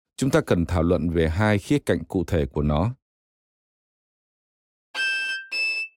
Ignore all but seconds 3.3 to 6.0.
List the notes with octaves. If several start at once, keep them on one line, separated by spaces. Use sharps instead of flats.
G6 E7
E7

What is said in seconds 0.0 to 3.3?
chúng ta cần thảo luận về hai khía cạnh cụ thể của nó.